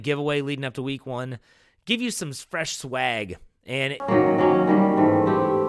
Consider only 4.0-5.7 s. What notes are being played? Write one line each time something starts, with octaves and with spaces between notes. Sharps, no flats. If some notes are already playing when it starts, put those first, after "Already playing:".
Already playing: C#4
D#3 F#3 A#3
F#3 A#3 C#4
D#3 G3 A#3
G#2 E3 A3
A3 C4 E4 G4